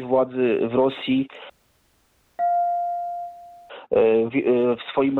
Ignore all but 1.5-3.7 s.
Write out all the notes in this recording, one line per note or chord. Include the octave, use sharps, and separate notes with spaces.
F5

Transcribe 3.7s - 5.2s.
e, e, w swoim